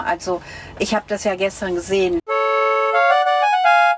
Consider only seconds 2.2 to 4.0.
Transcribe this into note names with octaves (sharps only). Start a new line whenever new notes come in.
A4 C#5
C#5 F5
D5 F#5
D5 F#5
G#5
F#5
F5 G#5